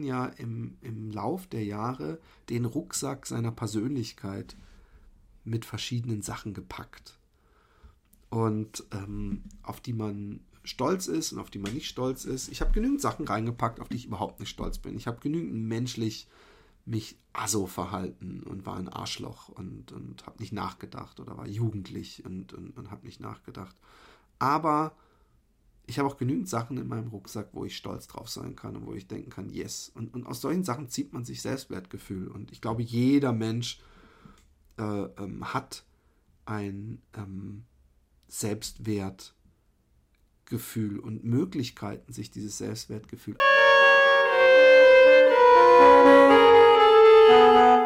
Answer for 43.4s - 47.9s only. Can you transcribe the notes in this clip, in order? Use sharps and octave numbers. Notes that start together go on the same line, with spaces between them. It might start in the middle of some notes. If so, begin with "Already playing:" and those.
Already playing: C#5 D5
A#4
G4
A#4
F#4 C5
D4
B4
D4
A#4 B4
F4
C#4
C#4
G#4 A#4
G#4
G#4 A4
G#4
B3
B3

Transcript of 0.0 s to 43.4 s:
ja im, im Lauf der Jahre den Rucksack seiner Persönlichkeit mit verschiedenen Sachen gepackt. Und ähm, auf die man stolz ist und auf die man nicht stolz ist. Ich habe genügend Sachen reingepackt, auf die ich überhaupt nicht stolz bin. Ich habe genügend menschlich mich aso verhalten und war ein Arschloch und, und habe nicht nachgedacht oder war jugendlich und, und, und habe nicht nachgedacht. Aber ich habe auch genügend Sachen in meinem Rucksack, wo ich stolz drauf sein kann und wo ich denken kann, yes. Und, und aus solchen Sachen zieht man sich Selbstwertgefühl. Und ich glaube, jeder Mensch äh, ähm, hat ein ähm, Selbstwertgefühl und Möglichkeiten, sich dieses Selbstwertgefühl